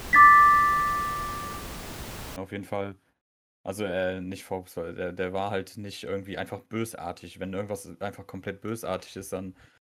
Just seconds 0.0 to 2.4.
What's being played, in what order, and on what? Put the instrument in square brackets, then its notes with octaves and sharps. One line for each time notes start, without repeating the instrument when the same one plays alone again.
[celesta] D6 A6 B6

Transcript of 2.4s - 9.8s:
Auf jeden Fall also äh, nicht vorwurfsvoll, der, der war halt nicht irgendwie einfach bösartig. Wenn irgendwas einfach komplett bösartig ist, dann